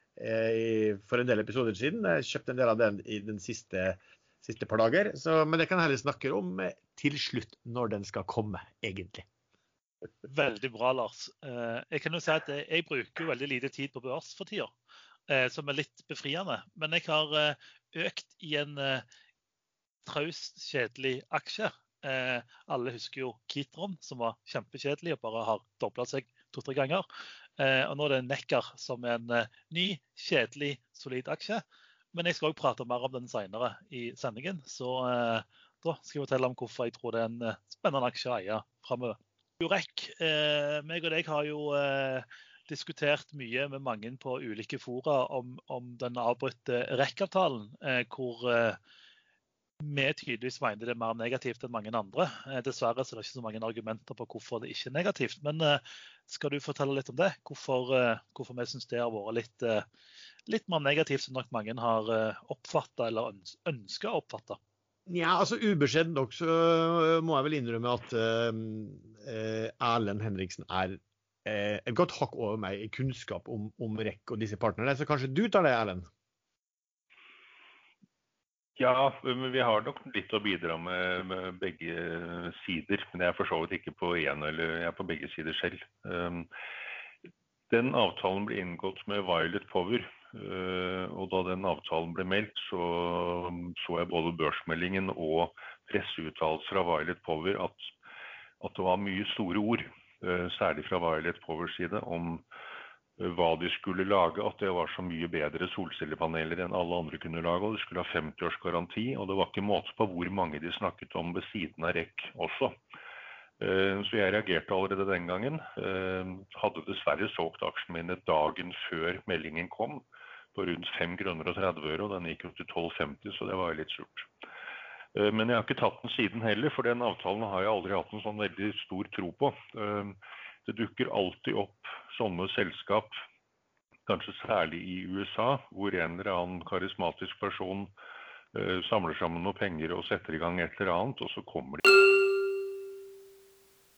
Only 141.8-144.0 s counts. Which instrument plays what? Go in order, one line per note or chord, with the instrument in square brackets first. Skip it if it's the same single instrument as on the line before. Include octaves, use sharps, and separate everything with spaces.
[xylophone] G4 F6 E7